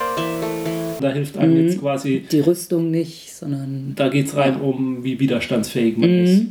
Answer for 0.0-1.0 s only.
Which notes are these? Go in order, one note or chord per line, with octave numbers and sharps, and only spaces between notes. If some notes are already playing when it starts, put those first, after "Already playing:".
Already playing: A#3 C5 D5
E3 E5
A3
E3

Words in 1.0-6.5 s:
da hilft einem jetzt quasi, Die Rüstung nicht, sondern da geht es rein um, wie widerstandsfähig man Mhm. ist.